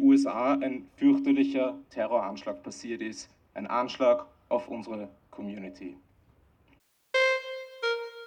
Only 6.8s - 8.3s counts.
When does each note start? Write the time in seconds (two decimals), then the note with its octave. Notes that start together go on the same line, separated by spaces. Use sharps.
7.14 C5
7.83 A#4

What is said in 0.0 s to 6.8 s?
USA ein fürchterlicher Terroranschlag passiert ist. Ein Anschlag auf unsere Community.